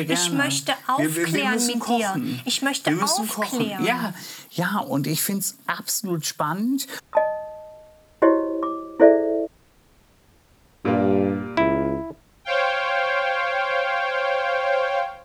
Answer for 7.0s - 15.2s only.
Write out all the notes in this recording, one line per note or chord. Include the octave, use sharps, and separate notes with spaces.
D#5 A5 D#6
E4 F#4 G4 C5 C#5 D#5
D6
E4 G#4 A4 C5 D5 E5
G2 A#2 G3 A#3
C#2 E4
C5 C#5 F5 G5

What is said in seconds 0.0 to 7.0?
gerne. Ich möchte Wir- wir- wir aufklären müssen mit kochen. dir. Ich möchte wir aufklären. Kochen. Ja, ja, und ich finde es absolut spannend